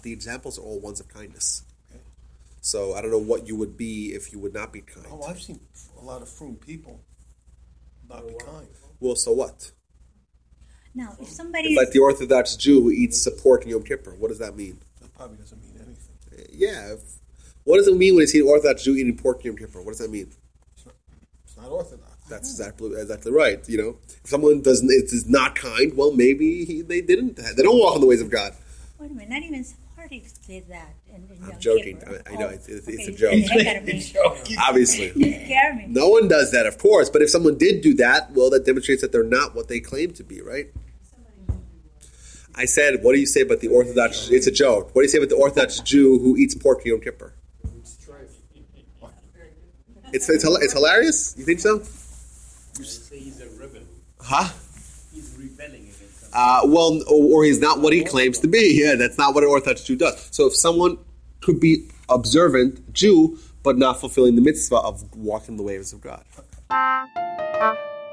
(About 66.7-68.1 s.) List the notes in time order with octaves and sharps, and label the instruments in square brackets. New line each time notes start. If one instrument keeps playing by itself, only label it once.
[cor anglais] C4 [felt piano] A5
[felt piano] F5
D#5
D#5
[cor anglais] A3 [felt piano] D5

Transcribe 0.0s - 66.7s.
the examples are all ones of kindness. Okay. So I don't know what you would be if you would not be kind. Oh, I've seen a lot of frum people not be kind. Well, so what? Now, if somebody It's like the Orthodox Jew who eats pork in Yom Kippur. What does that mean? That probably doesn't mean anything. Yeah. If, what does it mean when you see an Orthodox Jew eating pork in Yom Kippur? What does that mean? It's not, it's not orthodox. That's exactly exactly right. You know, if someone doesn't is not kind, well, maybe he, they didn't. They don't walk in the ways of God. wait a minute, not even Sephardics did that. In, in I'm joking. Kippur. I- I know, Oh, it's- it's- it's a joke. you the heck out of me. Obviously. You scare me. No one does that, of course. But if someone did do that, well, that demonstrates that they're not what they claim to be, right? I said, what do you say about the Orthodox? It's a joke. What do you say about the Orthodox Jew who eats pork Yom Kippur? It's it's, hila- it's hilarious. You think so? You say he's a rebel. Huh? He's rebelling against something. Uh, well, or, or he's not what he claims to be. Yeah, that's not what an Orthodox Jew does. So if someone could be observant Jew but not fulfilling the mitzvah of walking the ways of God.